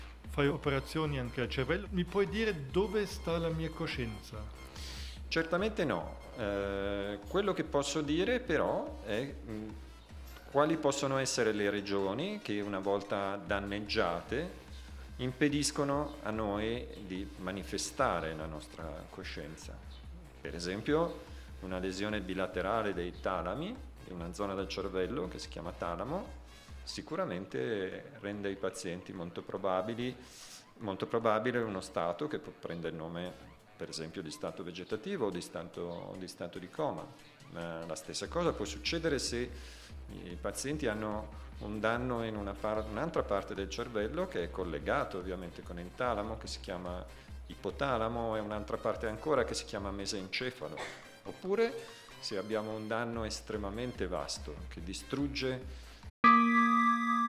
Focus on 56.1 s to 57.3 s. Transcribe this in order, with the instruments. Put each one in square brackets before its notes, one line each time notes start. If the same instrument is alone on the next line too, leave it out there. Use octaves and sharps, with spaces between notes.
[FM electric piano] A#3 D6 D#6 G#6 B6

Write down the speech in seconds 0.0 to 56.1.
fai operazioni anche al cervello, mi puoi dire dove sta la mia coscienza? Certamente no, eh, quello che posso dire però è mh, quali possono essere le regioni che una volta danneggiate impediscono a noi di manifestare la nostra coscienza. Per esempio una lesione bilaterale dei talami, in una zona del cervello che si chiama talamo, sicuramente rende ai pazienti molto probabili molto probabile uno stato che prende il nome per esempio di stato vegetativo o di stato di, stato di coma. Ma la stessa cosa può succedere se i pazienti hanno un danno in par- un'altra parte del cervello che è collegato ovviamente con il talamo, che si chiama ipotalamo, e un'altra parte ancora che si chiama mesencefalo. Oppure se abbiamo un danno estremamente vasto che distrugge